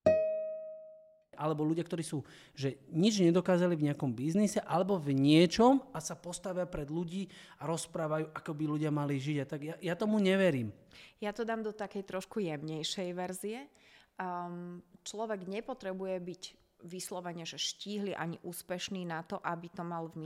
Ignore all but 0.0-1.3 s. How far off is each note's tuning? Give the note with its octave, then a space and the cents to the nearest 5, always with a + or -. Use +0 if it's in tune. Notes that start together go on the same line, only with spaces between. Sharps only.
D#5 +25